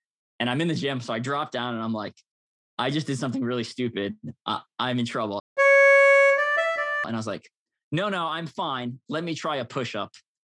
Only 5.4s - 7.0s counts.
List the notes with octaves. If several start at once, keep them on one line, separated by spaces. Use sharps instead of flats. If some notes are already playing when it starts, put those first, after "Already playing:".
C#5
D5
E5
D5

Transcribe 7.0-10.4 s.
And I was like, no, no, I'm fine. Let me try a push up.